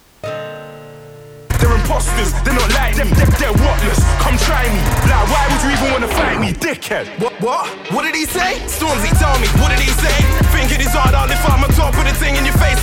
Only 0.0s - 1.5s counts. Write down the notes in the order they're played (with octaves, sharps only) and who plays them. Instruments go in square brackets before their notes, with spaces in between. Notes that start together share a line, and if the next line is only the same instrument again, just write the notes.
[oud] A#2 D3 C4 [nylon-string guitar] D#5